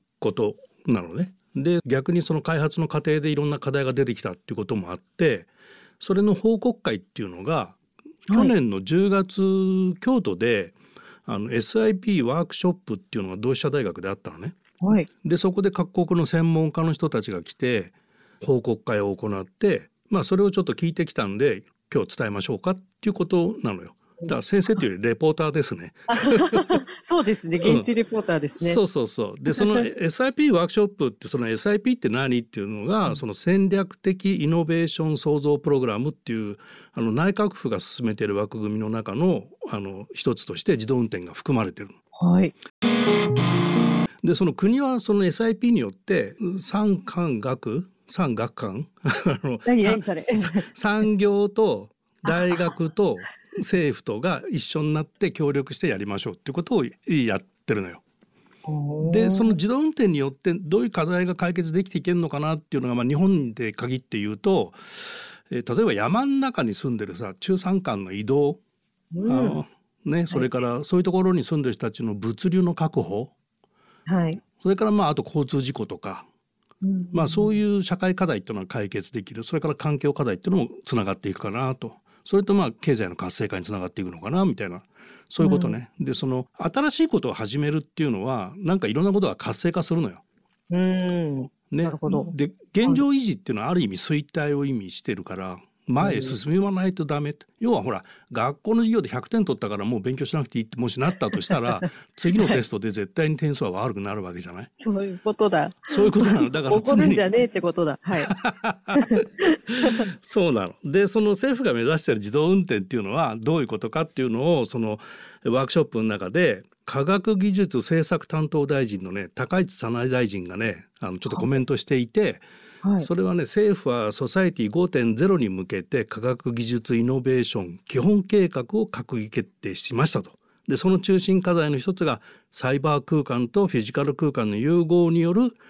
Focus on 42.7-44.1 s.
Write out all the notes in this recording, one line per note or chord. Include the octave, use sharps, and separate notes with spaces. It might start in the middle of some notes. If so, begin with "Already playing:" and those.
G#3 A#3 B3
F3 G#3 G#4
B2
D3 F3
F4
A#3